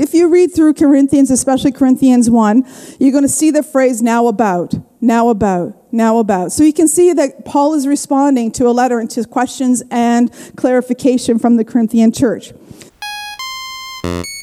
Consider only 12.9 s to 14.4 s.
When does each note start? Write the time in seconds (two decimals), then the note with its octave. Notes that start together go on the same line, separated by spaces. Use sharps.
13.02 G#5
13.39 C6
14.04 F2
14.24 C#7